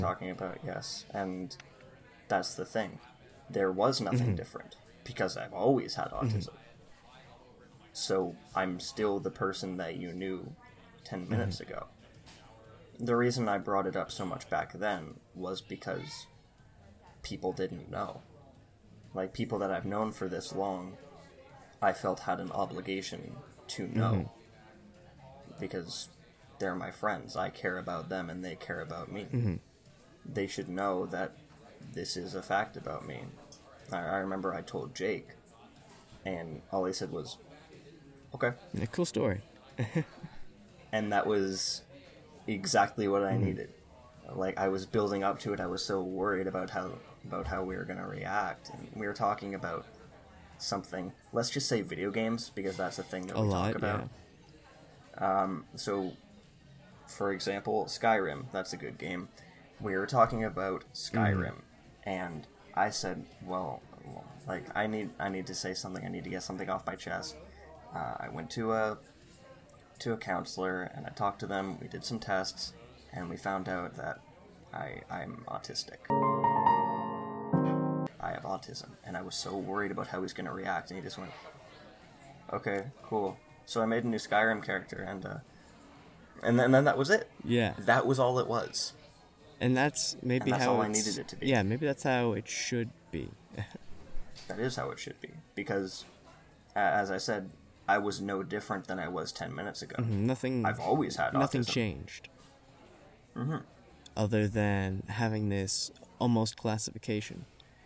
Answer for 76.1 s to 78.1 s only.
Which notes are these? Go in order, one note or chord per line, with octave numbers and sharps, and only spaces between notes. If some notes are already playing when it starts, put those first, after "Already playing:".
Already playing: C#3 A3 C#4 A#5
C6
A#5
A5
A#5
D#3 F#3 C4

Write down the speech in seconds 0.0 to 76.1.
you're talking about. Yes, and that's the thing. There was nothing Mm-hmm. different because I've always had autism. So I'm still the person that you knew ten Mm-hmm. minutes ago. The reason I brought it up so much back then was because people didn't know. Like people that I've known for this long, I felt had an obligation to know Mm-hmm. because they're my friends. I care about them and they care about me. Mm-hmm. They should know that this is a fact about me. I, I remember I told Jake, and all he said was, okay. A cool story. And that was exactly what I Mm-hmm. needed. Like I was building up to it. I was so worried about how about how we were gonna react, and we were talking about something. Let's just say video games because that's the thing that A we lot, talk about. yeah. So, for example, Skyrim, that's a good game. We were talking about Skyrim, and I said, well, well, like I need I need to say something. I need to get something off my chest. Uh, I went to a to a counselor and I talked to them. We did some tests, and we found out that I I'm autistic.